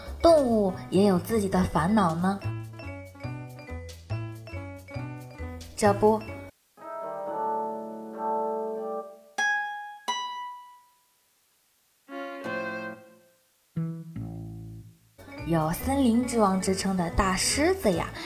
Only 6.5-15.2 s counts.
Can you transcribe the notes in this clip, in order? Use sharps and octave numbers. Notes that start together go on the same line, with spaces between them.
D#4 E4 G#4
D#3 G3
A2 D3 F#3 F#5
G3 A3
G4 D5
G#5
B5
C#4 F4
A2 F3 C5
E3
A1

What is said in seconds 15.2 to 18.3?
有森林之王之称的大狮子呀，